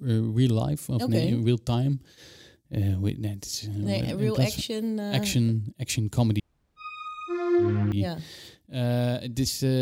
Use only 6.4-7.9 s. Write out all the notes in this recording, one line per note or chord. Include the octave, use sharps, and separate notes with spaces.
D#6
F4
G#2